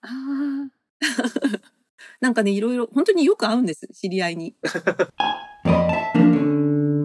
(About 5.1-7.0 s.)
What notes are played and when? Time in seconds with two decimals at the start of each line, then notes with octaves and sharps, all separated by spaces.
5.20 G#5
5.65 F2 A#3 D5 D#5 B5
5.89 E5 A5
6.14 F3 A#3 D4 A#4
6.33 D3 C#4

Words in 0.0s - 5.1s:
ああ。なんかね、いろいろ、本当によく会うんです、知り合いに。